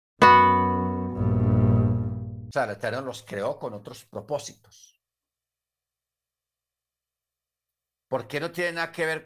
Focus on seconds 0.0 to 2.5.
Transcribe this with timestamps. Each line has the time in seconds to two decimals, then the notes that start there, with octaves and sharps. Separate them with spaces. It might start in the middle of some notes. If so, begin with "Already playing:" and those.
0.22 F#2 B3 F#4
1.12 A#1 G2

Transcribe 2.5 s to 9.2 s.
sea, el Eterno los creó con otros propósitos. ¿Por qué no tiene nada que ver